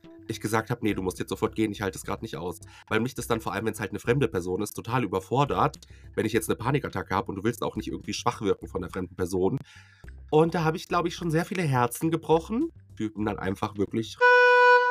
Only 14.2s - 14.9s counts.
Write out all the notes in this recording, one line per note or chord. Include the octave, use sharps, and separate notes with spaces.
B4